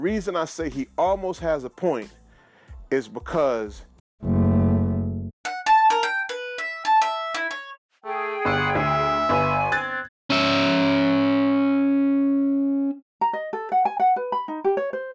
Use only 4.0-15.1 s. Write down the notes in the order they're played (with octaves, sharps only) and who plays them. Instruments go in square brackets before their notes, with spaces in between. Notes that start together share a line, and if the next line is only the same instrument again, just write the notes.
[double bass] F#1 A3
[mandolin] F#5
A5
A#4
G5
B4
E5
A5
E5
E4
C#5
[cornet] A3 [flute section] G#4 G5
[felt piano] G1 E6 [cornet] F#5
[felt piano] D2 [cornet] E5
[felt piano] G1 B4 [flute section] G#5
[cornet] C4 [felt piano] F#6 G#6 A6
[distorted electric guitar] C#4 E5
[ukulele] A#5
D#5
A4
F#5
G#5
F#5
B4
B5
D#4
G4
C#5
C5